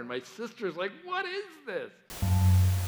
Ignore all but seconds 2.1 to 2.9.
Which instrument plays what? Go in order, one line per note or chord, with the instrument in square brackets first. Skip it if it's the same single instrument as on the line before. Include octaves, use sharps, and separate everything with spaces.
[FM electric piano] F#2